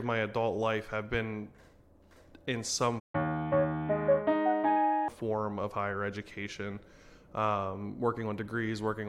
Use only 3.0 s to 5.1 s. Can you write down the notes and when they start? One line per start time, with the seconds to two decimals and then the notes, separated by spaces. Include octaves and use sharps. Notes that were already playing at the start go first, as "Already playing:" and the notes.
3.14 D#2 C#5
3.52 D#2 C#5
3.89 G#3 D#5
4.08 C#5
4.27 D#4 D#5
4.45 F#5
4.64 D#4 G#5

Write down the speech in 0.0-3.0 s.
my adult life have been in some